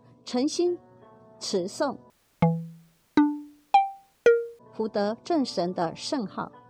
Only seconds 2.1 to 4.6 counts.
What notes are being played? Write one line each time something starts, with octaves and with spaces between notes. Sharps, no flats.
E3
D4
G5
A#4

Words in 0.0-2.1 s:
诚心持诵。